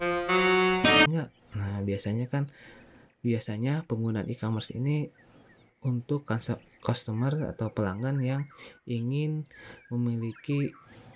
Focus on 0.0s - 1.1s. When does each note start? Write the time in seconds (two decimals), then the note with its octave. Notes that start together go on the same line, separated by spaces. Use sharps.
0.01 F3
0.29 F#3
0.85 D3 D#4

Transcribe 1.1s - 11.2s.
enggak nah biasanya kan biasanya penggunaan e-commerce ini untuk customer atau pelanggan yang ingin memiliki